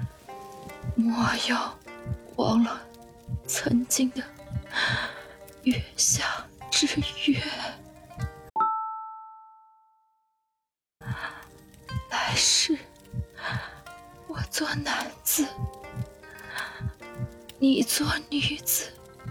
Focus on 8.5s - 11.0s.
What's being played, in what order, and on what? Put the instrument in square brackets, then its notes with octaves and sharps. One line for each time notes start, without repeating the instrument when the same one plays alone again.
[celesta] A5 E6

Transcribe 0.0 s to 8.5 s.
莫要忘了曾经的月下之约。